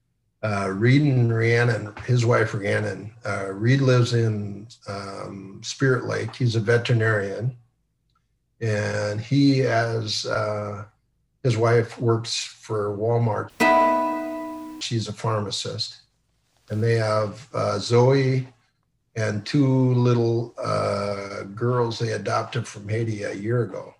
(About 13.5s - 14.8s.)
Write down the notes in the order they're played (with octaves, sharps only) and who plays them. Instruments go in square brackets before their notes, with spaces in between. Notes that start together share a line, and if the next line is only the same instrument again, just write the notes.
[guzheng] B3 D#4 B4 E5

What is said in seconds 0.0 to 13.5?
uh, Reed and Rhiannon, his wife Rhiannon, uh, Reed lives in um, Spirit Lake. He's a veterinarian, and he has uh, his wife works for Walmart.